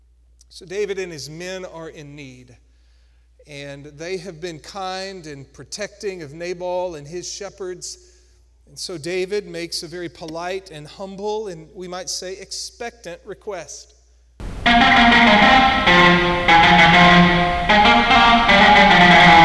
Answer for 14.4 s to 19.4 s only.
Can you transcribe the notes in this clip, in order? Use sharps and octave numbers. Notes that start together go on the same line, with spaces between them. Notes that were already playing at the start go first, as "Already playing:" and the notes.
A#3
C4
A#3
A#3
G#3
C4
F3
E3
F3
E3
F3
G#3
A#3
C4
A#3
G3
G#3
G3
F3
F3
E3
F3
E3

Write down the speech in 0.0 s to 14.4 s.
So, David and his men are in need, and they have been kind and protecting of Nabal and his shepherds. And so, David makes a very polite and humble, and we might say expectant request